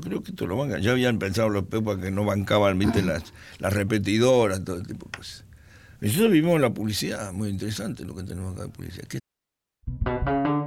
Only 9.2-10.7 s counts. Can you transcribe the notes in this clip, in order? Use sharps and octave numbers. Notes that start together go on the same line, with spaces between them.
B2
A#2
B2
C3
C#3
D3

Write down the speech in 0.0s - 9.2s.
creo que esto lo bancan. Ya habían pensado los pepas que no bancaban ¿viste? Las, las repetidoras, todo tipo de cosas. Nosotros vivimos en la publicidad, muy interesante lo que tenemos acá de publicidad. ¿Qué